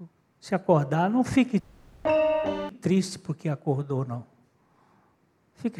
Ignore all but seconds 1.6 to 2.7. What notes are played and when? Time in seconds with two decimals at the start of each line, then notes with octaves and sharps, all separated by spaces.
2.05 D4 D#4 A#5 E7
2.44 G3 D4